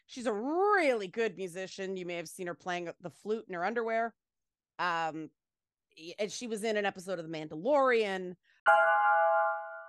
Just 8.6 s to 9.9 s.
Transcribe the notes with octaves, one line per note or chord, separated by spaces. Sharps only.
E5 G#5 C6 D6 F6 F#6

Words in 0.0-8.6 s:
She's a really good musician. You may have seen her playing the flute in her underwear. Um, and she was in an episode of The Mandalorian.